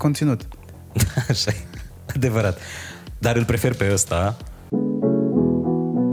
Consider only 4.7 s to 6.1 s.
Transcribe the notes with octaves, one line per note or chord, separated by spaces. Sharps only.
D3 G#3 B3
C#3 F#3 A3 C#4 E4
E2 B2 G#3 B3
E3 B3 F#4
B2 F#3 B3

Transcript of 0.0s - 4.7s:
conținut. ăsta. Așa e, adevărat. Dar îl prefer pe ăsta